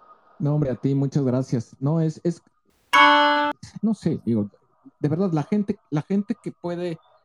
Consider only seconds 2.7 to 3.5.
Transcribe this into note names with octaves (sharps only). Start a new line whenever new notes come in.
D4 B5 C#6 E6 F#6 G#6 C#7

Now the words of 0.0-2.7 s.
No, hombre, a ti, muchas gracias. No, es, es,